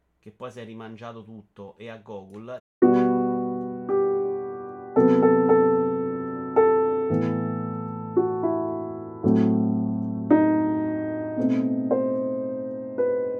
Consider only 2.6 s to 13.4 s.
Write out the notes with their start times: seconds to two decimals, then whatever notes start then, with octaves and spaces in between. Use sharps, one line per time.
2.82 B2 G3 B3 F#4
3.89 G4
4.96 C3 F#3 B3 A4
5.22 A4
5.49 A4
6.56 A4
7.10 A2 E3 B3
8.16 F#4
8.43 E4
9.23 A2 F#3 A3 C4
10.30 D#4
11.37 B2 A3 C4
11.91 C5
12.98 B4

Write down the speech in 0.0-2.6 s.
Che poi si è rimangiato tutto. E a Google.